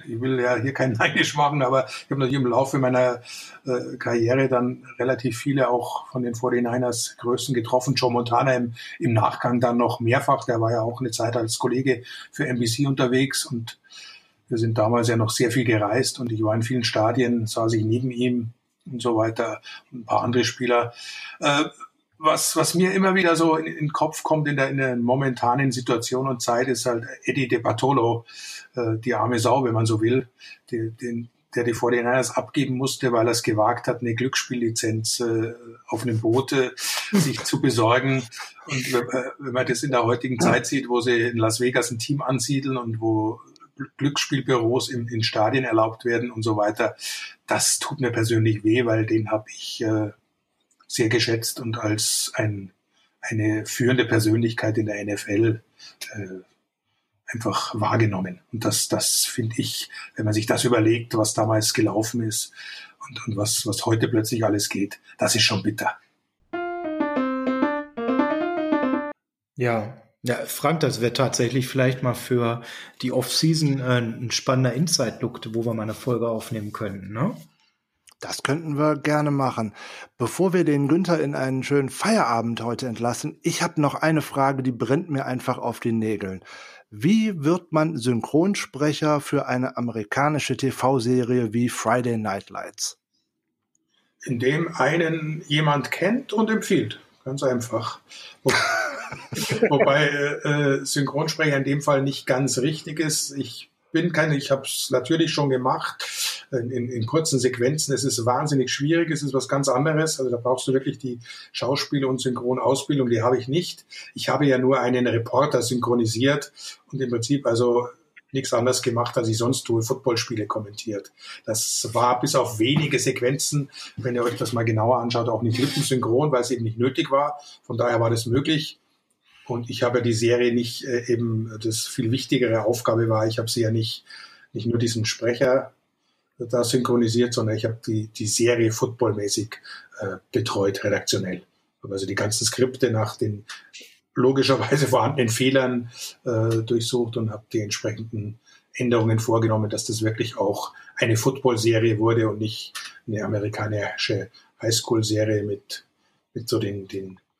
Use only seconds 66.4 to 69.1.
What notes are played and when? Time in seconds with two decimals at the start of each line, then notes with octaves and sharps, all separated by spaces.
66.53 F4
66.84 D#4
67.00 D4
67.16 C4
67.47 C4
67.62 D4
67.97 A#3
68.08 C4
68.19 D4
68.30 D#4
68.41 F4
68.57 D#4
68.72 D4
68.83 C4
68.93 D4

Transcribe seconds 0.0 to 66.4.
Ich will ja hier keinen Neidisch machen, aber ich habe natürlich im Laufe meiner äh, Karriere dann relativ viele auch von den 49ers Größen getroffen. Joe Montana im, im Nachgang dann noch mehrfach. Der war ja auch eine Zeit als Kollege für NBC unterwegs und wir sind damals ja noch sehr viel gereist und ich war in vielen Stadien, saß ich neben ihm und so weiter. Ein paar andere Spieler. Äh, was, was mir immer wieder so in, in den Kopf kommt in der, in der momentanen Situation und Zeit, ist halt Eddie De Bartolo, äh, die arme Sau, wenn man so will, die, den, der die 49ers abgeben musste, weil er es gewagt hat, eine Glücksspiellizenz äh, auf einem Boot äh, sich zu besorgen. Und äh, wenn man das in der heutigen Zeit sieht, wo sie in Las Vegas ein Team ansiedeln und wo Glücksspielbüros in, in Stadien erlaubt werden und so weiter, das tut mir persönlich weh, weil den habe ich äh, sehr geschätzt und als ein, eine führende Persönlichkeit in der NFL äh, einfach wahrgenommen. Und das, das finde ich, wenn man sich das überlegt, was damals gelaufen ist und, und was, was heute plötzlich alles geht, das ist schon bitter.